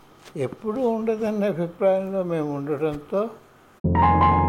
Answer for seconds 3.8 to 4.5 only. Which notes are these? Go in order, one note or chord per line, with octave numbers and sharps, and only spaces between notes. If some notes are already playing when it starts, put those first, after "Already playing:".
F1
A#5
G#5 C6
D#3
G#5 C6
G#5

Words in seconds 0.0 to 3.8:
ఎప్పుడూ ఉండదన్న అభిప్రాయంలో మేము ఉండడంతో